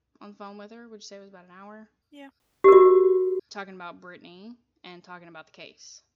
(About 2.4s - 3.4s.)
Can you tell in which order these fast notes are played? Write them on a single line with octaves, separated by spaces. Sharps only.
G4 A#4 F#4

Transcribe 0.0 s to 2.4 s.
on the phone with her. Would you say it was about an hour? Yeah.